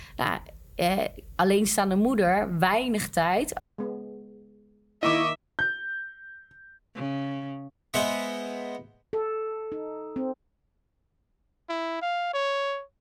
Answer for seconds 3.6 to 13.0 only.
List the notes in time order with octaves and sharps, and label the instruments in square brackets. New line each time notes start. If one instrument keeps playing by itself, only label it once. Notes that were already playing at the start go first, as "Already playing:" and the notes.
[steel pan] G#3 B3
[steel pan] D#3 A#3 D#4 [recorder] E4 [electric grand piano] D#5 C#6 D6 [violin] E5
[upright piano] G6
[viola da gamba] C#3
[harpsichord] G#3 B3 C5 D#5 E5 F#5
[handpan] A4
D#4
C4
[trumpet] E4
F5
C#5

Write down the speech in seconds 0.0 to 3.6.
Nou, eh, alleenstaande moeder, weinig tijd.